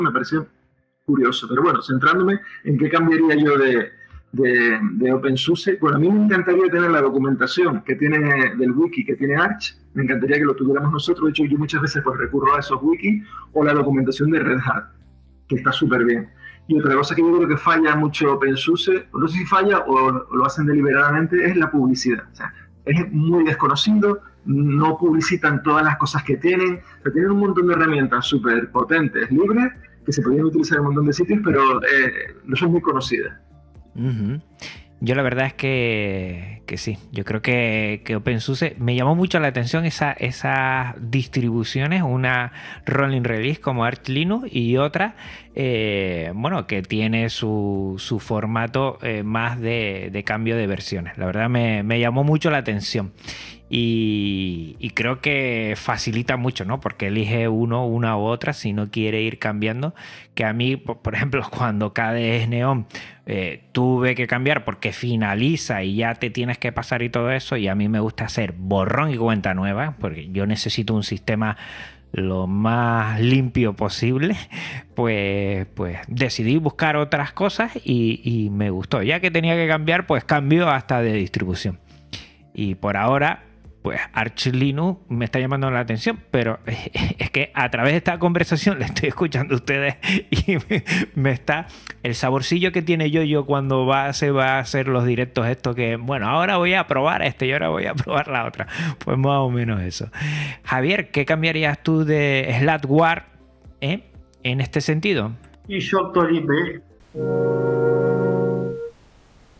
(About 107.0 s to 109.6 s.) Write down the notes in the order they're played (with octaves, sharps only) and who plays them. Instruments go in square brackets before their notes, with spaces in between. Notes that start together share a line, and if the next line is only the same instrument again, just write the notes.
[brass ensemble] C3 D#3 F#3 [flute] A#4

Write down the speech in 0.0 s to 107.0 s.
Me pareció curioso. Pero bueno, centrándome en qué cambiaría yo de, de, de OpenSUSE, bueno, a mí me encantaría tener la documentación que tiene del wiki, que tiene Arch, me encantaría que lo tuviéramos nosotros, de hecho yo muchas veces pues recurro a esos wikis, o la documentación de Red Hat, que está súper bien. Y otra cosa que yo creo que falla mucho OpenSUSE, no sé si falla o lo hacen deliberadamente, es la publicidad. O sea, es muy desconocido, no publicitan todas las cosas que tienen, pero tienen un montón de herramientas súper potentes, libres, que se podrían utilizar en un montón de sitios, pero eh, no son muy conocidas. Yo la verdad es que, sí, yo creo que, que, OpenSUSE me llamó mucho la atención esa, esas distribuciones, una rolling release como Arch Linux y otra, eh, bueno, que tiene su, su formato eh, más de, de, cambio de versiones. La verdad me, me llamó mucho la atención. Y, creo que facilita mucho, ¿no? Porque elige uno, una u otra si no quiere ir cambiando. Que a mí, por ejemplo, cuando KDE Neon eh, tuve que cambiar porque finaliza y ya te tienes que pasar y todo eso. Y a mí me gusta hacer borrón y cuenta nueva, porque yo necesito un sistema lo más limpio posible, pues, pues decidí buscar otras cosas y, me gustó. Ya que tenía que cambiar, pues cambio hasta de distribución. Y por ahora pues Arch Linux me está llamando la atención, pero es que a través de esta conversación le estoy escuchando a ustedes y me, está el saborcillo que tiene yo yo cuando va, se va a hacer los directos esto que, bueno, ahora voy a probar este y ahora voy a probar la otra. Pues más o menos eso. Javier, ¿qué cambiarías tú de Slackware eh, en este sentido? Y yo